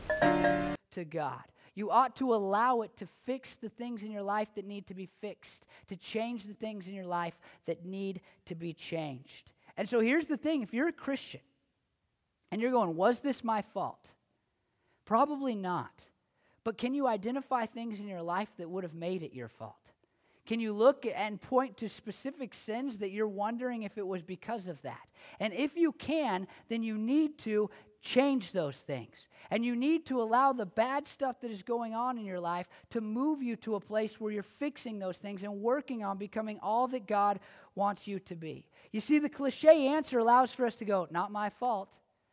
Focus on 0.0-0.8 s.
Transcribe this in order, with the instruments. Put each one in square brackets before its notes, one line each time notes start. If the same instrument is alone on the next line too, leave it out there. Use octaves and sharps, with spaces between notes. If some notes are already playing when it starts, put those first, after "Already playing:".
[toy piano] D#5
[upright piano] D3 F#3 D4 F4 [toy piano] D5 F5
[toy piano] D5 F5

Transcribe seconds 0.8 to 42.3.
to God. You ought to allow it to fix the things in your life that need to be fixed, to change the things in your life that need to be changed. And so here's the thing if you're a Christian, and you're going, was this my fault? Probably not. But can you identify things in your life that would have made it your fault? Can you look and point to specific sins that you're wondering if it was because of that? And if you can, then you need to change those things. And you need to allow the bad stuff that is going on in your life to move you to a place where you're fixing those things and working on becoming all that God wants you to be. You see, the cliche answer allows for us to go, not my fault.